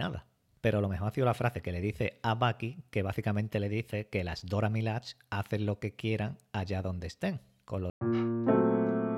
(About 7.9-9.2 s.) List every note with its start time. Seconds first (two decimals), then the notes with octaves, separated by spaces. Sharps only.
8.01 A#2
8.46 F#3 A3 C4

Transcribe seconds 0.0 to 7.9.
nada. Pero lo mejor ha sido la frase que le dice a Bucky, que básicamente le dice que las Dora Milaje hacen lo que quieran allá donde estén, con lo